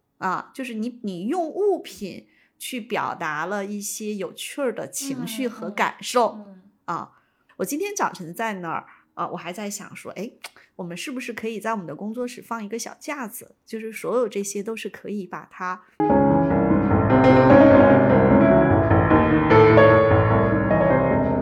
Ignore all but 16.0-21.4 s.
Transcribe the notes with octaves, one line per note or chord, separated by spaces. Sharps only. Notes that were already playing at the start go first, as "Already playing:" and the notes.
Already playing: D#3 G#4
C#2 C#4
E3
C2
G#2
A1
C3 C4
C4
C3
C4
G#2 C#4
D#4
G#1
C#4
C3
C2 C4
C#2 C#4
E4
E3 F#4
E4
A1
A1
D#2 D#4
D#3
A2 A4
A2
C#5
A2
A1
C2
D#3
E3 D#5
C#5
C3 C5
E1